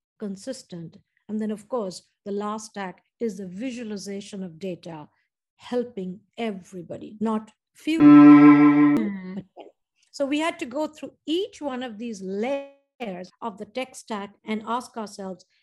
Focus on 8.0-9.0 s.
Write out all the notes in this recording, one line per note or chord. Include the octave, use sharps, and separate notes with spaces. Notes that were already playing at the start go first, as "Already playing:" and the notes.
Already playing: D3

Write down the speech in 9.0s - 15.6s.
Mm. So we had to go through each one of these layers of the tech stack and ask ourselves,